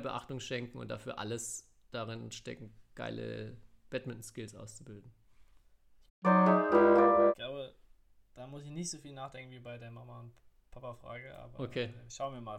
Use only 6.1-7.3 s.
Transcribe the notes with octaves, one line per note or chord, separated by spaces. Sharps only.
F#3 D#4 C5 D5
G#3 D#4 E5
C#2 G3 E4
A#3 D5
C#2